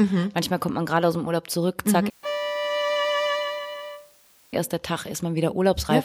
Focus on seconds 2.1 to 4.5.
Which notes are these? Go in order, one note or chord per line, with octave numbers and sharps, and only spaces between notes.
D5 B5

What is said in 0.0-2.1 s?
Mhm. Manchmal kommt man gerade aus dem Urlaub zurück, zack, mhm.